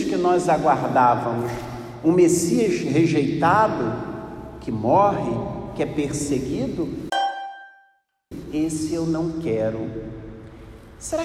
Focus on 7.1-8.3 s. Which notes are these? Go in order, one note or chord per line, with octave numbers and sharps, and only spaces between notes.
G5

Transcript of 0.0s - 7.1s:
que nós aguardávamos, um Messias rejeitado, que morre, que é perseguido,